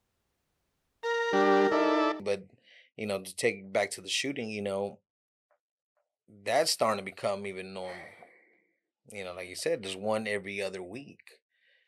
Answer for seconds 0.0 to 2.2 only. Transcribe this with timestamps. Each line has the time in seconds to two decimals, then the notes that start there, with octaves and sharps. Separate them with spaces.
1.03 A#4 A#5
1.33 G3 D4 G4
1.71 D#4 E4 A4 D5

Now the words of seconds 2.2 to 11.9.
But you know, to take back to the shooting, you know, that's starting to become even normal. You know, like you said, there's one every other week.